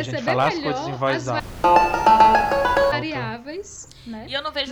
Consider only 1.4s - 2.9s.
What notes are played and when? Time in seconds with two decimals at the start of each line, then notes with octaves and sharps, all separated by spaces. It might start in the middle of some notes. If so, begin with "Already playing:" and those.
1.64 F3
1.76 A5
1.94 A#4
2.06 A3
2.20 A3
2.35 G#5
2.51 C#5
2.65 B4
2.77 C#5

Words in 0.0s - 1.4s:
A gente perceber as melhor coisas em voz as alta.